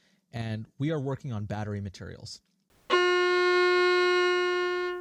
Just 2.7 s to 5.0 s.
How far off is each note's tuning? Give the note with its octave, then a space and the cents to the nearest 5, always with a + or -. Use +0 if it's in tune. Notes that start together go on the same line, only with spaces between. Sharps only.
F4 +45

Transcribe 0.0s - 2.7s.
and we are working on battery materials.